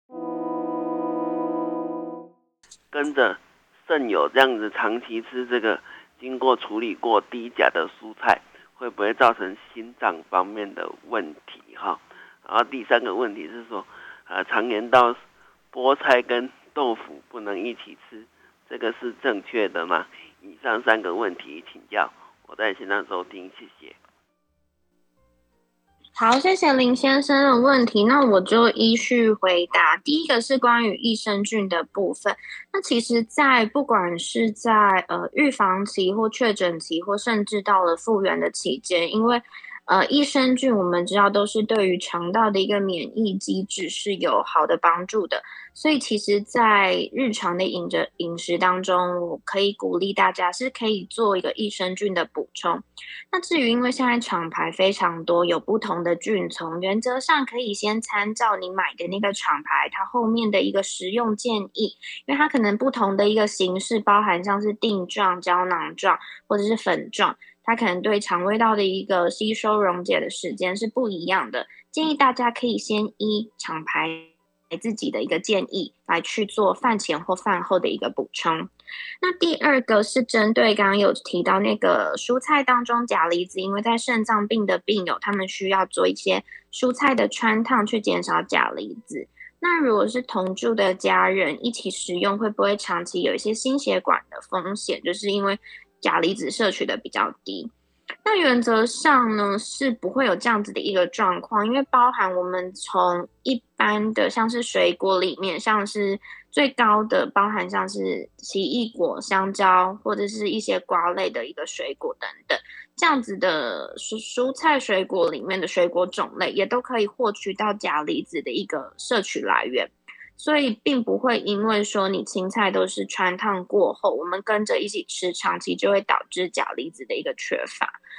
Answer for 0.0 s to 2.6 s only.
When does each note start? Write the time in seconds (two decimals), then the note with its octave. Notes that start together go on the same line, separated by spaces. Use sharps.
0.12 F3 B3 D#4 E4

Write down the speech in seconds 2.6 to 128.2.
跟着肾友这样子长期吃这个经过处理过低钾的蔬菜，会不会造成心脏方面的问题？哈。然后第三个问题是说，呃，常言道，菠菜跟豆腐不能一起吃。这个是正确的吗？以上三个问题请教，我在线上收听，谢谢。好，谢谢林先生的问题，那我就依序回答。第一个是关于益生菌的部分，那其实，在不管是在呃预防期或确诊期，或甚至到了复原的期间，因为呃，益生菌我们知道都是对于肠道的一个免疫机制是有好的帮助的，所以其实，在日常的饮着饮食当中，我可以鼓励大家是可以做一个益生菌的补充。那至于因为现在厂牌非常多，有不同的菌从，原则上可以先参照你买的那个厂牌，它后面的一个食用建议，因为它可能不同的一个形式，包含像是定状、胶囊状或者是粉状。它可能对肠胃道的一个吸收溶解的时间是不一样的，建议大家可以先依厂牌自己的一个建议来去做饭前或饭后的一个补充。那第二个是针对刚刚有提到那个蔬菜当中钾离子，因为在肾脏病的病友，他们需要做一些蔬菜的汆烫去减少钾离子。那如果是同住的家人一起食用，会不会长期有一些心血管的风险？就是因为钾离子摄取的比较低，那原则上呢是不会有这样子的一个状况，因为包含我们从一般的像是水果里面，像是最高的包含像是奇异果、香蕉或者是一些瓜类的一个水果等等，这样子的蔬蔬菜水果里面的水果种类也都可以获取到钾离子的一个摄取来源。所以并不会因为说你青菜都是穿烫过后，我们跟着一起吃，长期就会导致钾离子的一个缺乏。